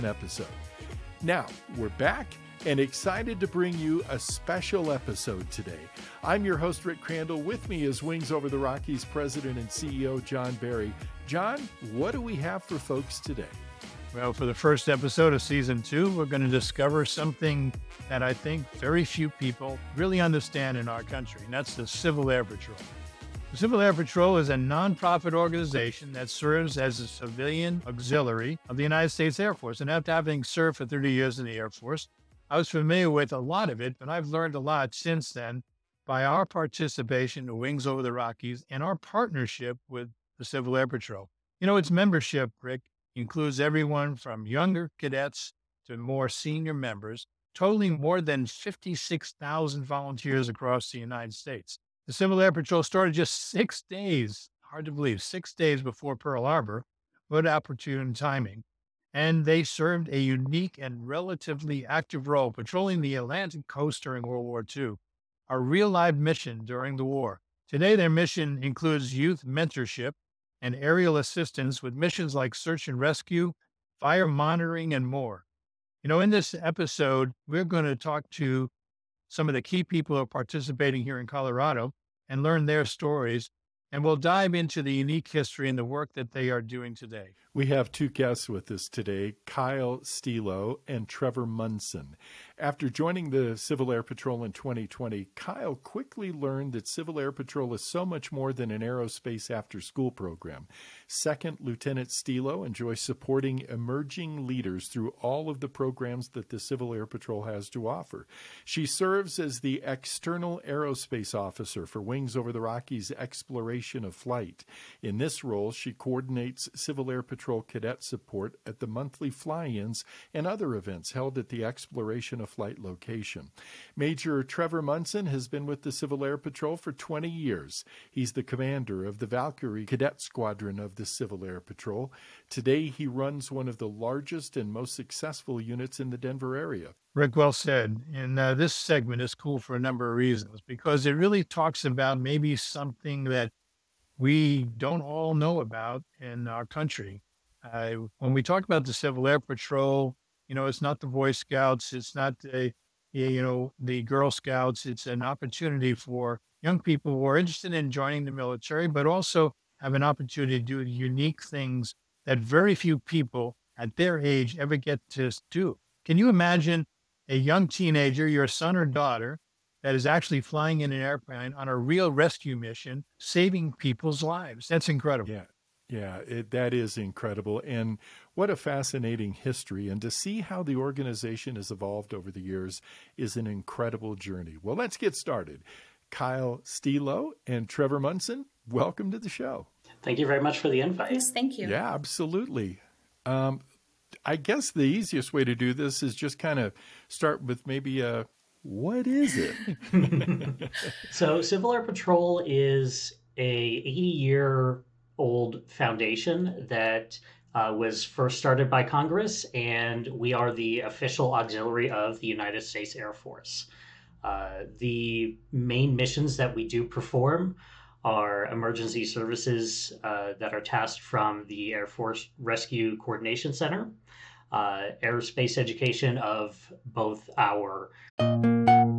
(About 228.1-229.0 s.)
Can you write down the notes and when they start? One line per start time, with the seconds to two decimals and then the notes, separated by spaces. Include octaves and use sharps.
228.19 A#2 D#5
228.44 A#3
228.67 A#2 F#5